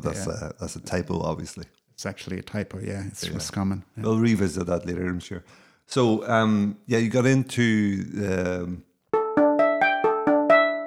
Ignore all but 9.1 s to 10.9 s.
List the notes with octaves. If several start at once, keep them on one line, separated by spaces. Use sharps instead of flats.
A4
D4
E5
G5
A4
D4
E5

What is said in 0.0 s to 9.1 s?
that's a, that's a typo, obviously. It's actually a typo, yeah. It's Roscommon. Yeah. We'll revisit that later, I'm sure. So um, yeah, you got into the um,